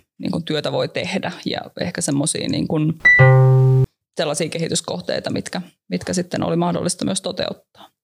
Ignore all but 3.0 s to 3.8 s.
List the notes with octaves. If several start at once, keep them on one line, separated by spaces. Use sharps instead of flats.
B6
C3